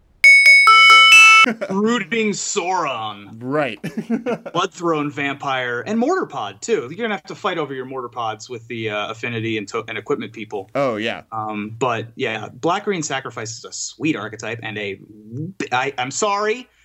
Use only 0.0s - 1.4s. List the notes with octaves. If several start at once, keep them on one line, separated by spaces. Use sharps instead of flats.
C#7
C#7
E6
E6
E7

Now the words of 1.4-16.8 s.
brooding Saurian, Right. bloodthrone vampire, and mortar pod too. You're gonna have to fight over your mortar pods with the uh, affinity and, to- and equipment people. oh yeah. Um, but yeah, black green sacrifice is a sweet archetype and a. I, I'm sorry,